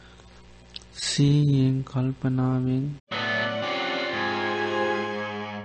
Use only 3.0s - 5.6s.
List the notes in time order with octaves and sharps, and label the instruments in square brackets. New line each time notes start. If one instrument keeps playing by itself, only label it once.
[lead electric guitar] A2 [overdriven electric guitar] F#3 B3 [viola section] D5 F#5
[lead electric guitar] C4 C#4 [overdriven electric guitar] F4 G4
[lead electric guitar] G#2 [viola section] G#4 C5 G#5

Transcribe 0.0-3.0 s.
සීයෙන් කල්පනාවෙන්